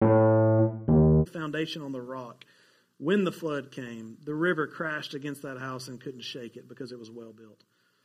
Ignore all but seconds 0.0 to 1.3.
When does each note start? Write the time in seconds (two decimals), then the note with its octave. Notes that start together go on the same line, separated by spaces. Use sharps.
0.02 A2
0.88 D#2